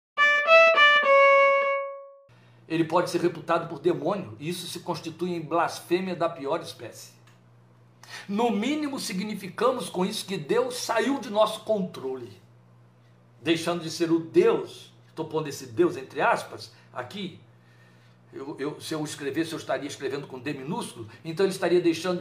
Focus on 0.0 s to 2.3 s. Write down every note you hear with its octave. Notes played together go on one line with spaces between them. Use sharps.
D5
E5
D5
C#5